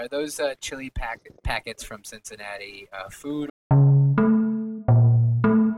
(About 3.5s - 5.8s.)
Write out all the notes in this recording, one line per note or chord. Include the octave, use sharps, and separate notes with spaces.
C#3
A3
A#2
A3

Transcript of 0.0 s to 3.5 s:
are those uh, chili pack- packets from Cincinnati uh, food